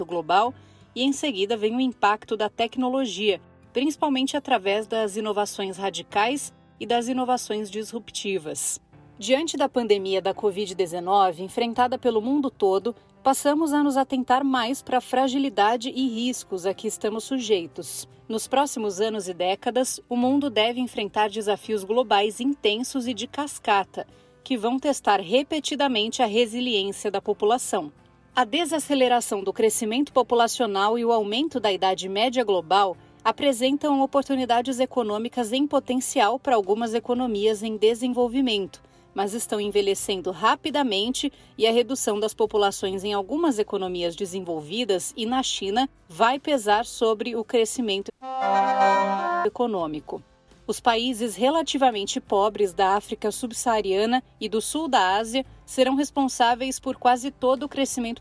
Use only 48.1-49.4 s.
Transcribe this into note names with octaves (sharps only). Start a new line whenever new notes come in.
C4
G3 D5 F5
D#5 G5
C4
D#5 G5
G3 D#5 G5
G3
F4